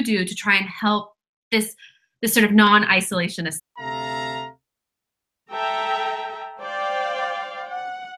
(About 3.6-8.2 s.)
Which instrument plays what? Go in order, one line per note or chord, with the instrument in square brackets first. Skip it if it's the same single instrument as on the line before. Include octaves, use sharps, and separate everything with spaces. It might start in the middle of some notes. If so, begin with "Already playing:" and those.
[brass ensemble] D2 C3 A4 E5 F5 A#5
[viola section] A4 E5 G5 A#5
C5 D5 F5 G5
F#5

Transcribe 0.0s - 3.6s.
do to try and help this this sort of non-isolationist